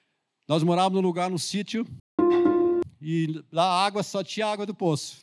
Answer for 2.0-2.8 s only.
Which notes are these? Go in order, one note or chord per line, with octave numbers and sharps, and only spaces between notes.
F4
F4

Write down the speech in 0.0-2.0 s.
Nós morávamos num lugar, no sítio,